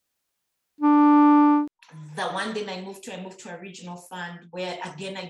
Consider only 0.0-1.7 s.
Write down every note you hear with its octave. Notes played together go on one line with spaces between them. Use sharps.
D4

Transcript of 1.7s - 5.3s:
the one then I moved to, I moved to a regional fund where again I